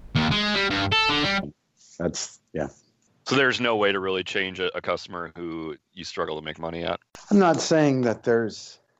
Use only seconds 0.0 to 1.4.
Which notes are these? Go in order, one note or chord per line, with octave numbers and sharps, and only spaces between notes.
D#2
G#3
G3
G2
A4
D3
G3